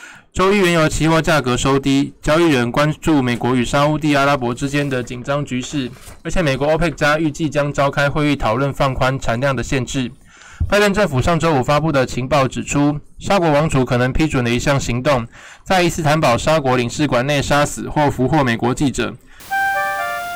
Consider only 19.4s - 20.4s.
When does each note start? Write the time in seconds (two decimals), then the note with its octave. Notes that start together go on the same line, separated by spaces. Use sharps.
19.51 G5
19.75 D5
19.98 F5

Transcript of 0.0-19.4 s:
周一原油期货价格收低，交易人关注美国与沙地阿拉伯之间的紧张局势，而且美国 OPEC 加预计将召开会议讨论放宽产量的限制。拜登政府上周五发布的情报指出，沙国王储可能批准了一项行动，在伊斯坦堡沙国领事馆内杀死或俘获美国记者。